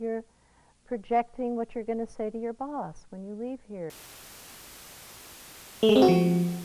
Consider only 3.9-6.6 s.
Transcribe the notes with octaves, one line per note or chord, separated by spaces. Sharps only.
A3
G#3
C4
F#4
F3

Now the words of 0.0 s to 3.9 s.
you're projecting what you're going to say to your boss when you leave here